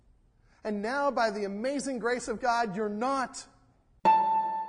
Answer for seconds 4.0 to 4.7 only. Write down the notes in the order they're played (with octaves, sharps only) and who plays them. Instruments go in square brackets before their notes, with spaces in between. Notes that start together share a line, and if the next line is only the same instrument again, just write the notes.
[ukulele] A5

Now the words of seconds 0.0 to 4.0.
And now, by the amazing grace of God, you're not.